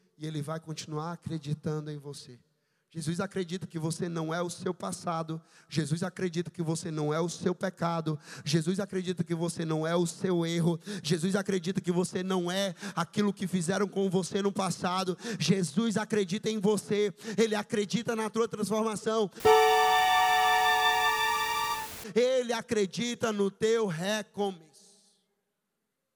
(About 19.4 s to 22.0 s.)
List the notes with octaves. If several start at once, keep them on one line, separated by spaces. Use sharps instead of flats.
A4 F#5 A5 A#5 D6